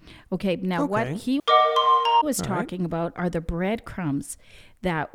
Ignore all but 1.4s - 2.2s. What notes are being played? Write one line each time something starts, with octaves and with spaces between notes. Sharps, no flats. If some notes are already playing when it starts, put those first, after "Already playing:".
A#4 D#5 F#5 D6
C6
A#5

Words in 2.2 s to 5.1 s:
was All right. talking about are the breadcrumbs that